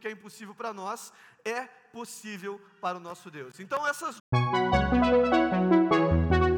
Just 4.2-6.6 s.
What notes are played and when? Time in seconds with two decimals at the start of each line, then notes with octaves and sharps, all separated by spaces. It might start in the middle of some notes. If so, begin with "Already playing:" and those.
4.32 B2 G#5 C#6
4.53 F#3 F#5 B5
4.72 C#2 C#5 F#5
4.92 B3
5.02 B4 E5
5.12 B3
5.23 E5
5.32 E4 C#5 F#5
5.52 F#3
5.71 E4
5.91 E3 G#4 C#5
6.11 E2
6.30 E2 F#4
6.41 F#4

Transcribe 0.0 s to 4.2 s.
que é impossível para nós é possível para o nosso Deus. Então essas